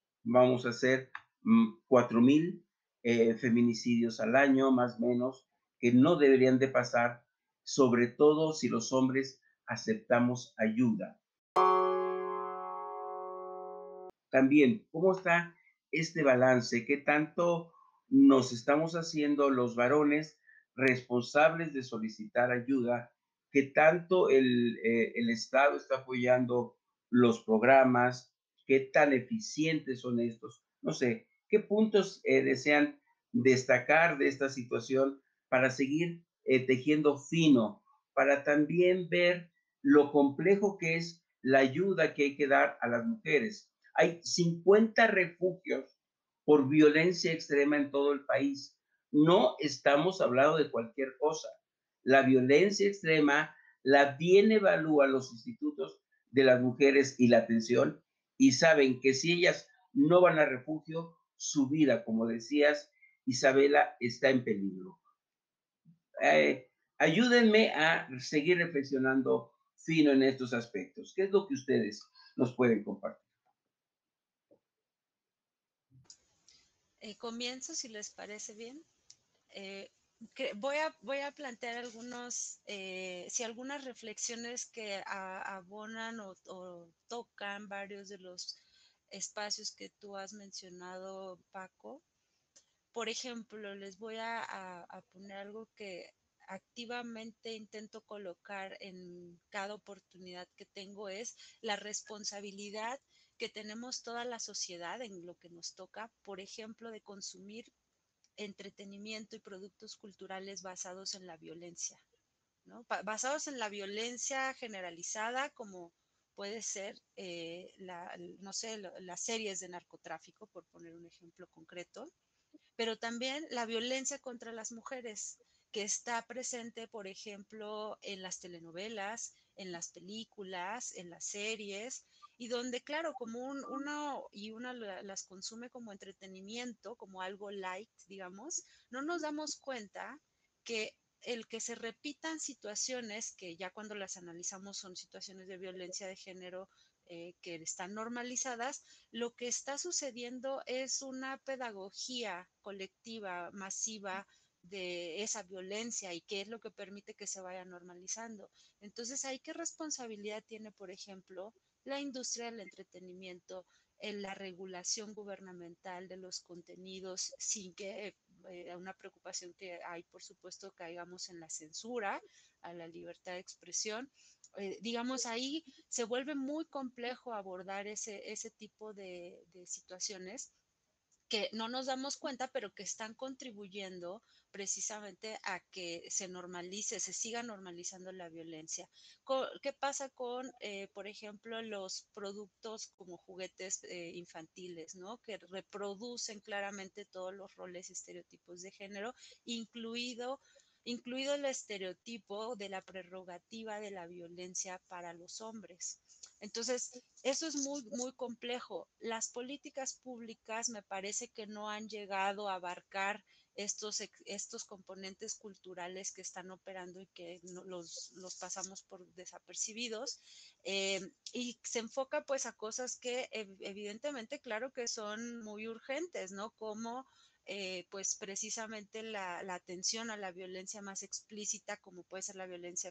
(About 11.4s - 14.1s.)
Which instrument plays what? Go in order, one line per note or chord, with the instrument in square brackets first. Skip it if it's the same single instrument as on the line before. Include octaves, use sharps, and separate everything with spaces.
[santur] F#3 G#4 C6 D6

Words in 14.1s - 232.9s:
También, ¿cómo está este balance? ¿Qué tanto nos estamos haciendo los varones responsables de solicitar ayuda? ¿Qué tanto el, eh, el Estado está apoyando los programas? ¿Qué tan eficientes son estos? No sé, ¿Qué puntos eh, desean destacar de esta situación para seguir eh, tejiendo fino, para también ver lo complejo que es la ayuda que hay que dar a las mujeres? Hay 50 refugios por violencia extrema en todo el país. No estamos hablando de cualquier cosa. La violencia extrema la bien evalúan los institutos de las mujeres y la atención y saben que si ellas no van a refugio, su vida, como decías, Isabela, está en peligro. Eh, ayúdenme a seguir reflexionando fino en estos aspectos. ¿Qué es lo que ustedes nos pueden compartir? Eh, comienzo, si les parece bien. Eh, voy, a, voy a plantear algunos, si algunas reflexiones que abonan o tocan varios de los espacios que tú has mencionado, Paco. Por ejemplo, les voy a, poner algo que activamente intento colocar en cada oportunidad que tengo es la responsabilidad que tenemos toda la sociedad en lo que nos toca, por ejemplo, de consumir entretenimiento y productos culturales basados en la violencia, ¿no? basados en la violencia generalizada como puede ser, eh, la, no sé, las series de narcotráfico, por poner un ejemplo concreto, pero también la violencia contra las mujeres, que está presente, por ejemplo, en las telenovelas, en las películas, en las series, y donde, claro, como uno y una las consume como entretenimiento, como algo light, digamos, no nos damos cuenta que el que se repitan situaciones que ya cuando las analizamos son situaciones de violencia de género eh, que están normalizadas, lo que está sucediendo es una pedagogía colectiva, masiva, de esa violencia y qué es lo que permite que se vaya normalizando. Entonces, ¿hay qué responsabilidad tiene, por ejemplo, la industria del entretenimiento en la regulación gubernamental de los contenidos sin que eh, una preocupación que hay, por supuesto, caigamos en la censura a la libertad de expresión. Eh, digamos, ahí se vuelve muy complejo abordar ese, ese tipo de, de situaciones que no nos damos cuenta, pero que están contribuyendo precisamente a que se normalice, se siga normalizando la violencia. ¿Qué pasa con, eh, por ejemplo, los productos como juguetes eh, infantiles, ¿no? Que reproducen claramente todos los roles y estereotipos de género, incluido incluido el estereotipo de la prerrogativa de la violencia para los hombres. Entonces, eso es muy, muy complejo. Las políticas públicas me parece que no han llegado a abarcar estos, estos componentes culturales que están operando y que los, los, pasamos por desapercibidos. Eh, y se enfoca pues a cosas que evidentemente, claro que son muy urgentes, ¿no? Como eh, pues precisamente la, atención a la violencia más explícita, como puede ser la violencia